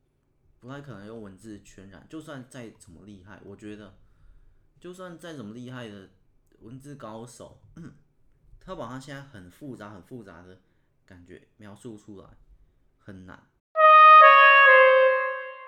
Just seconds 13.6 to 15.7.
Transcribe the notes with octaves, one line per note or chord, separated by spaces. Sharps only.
D#5
C#5
C5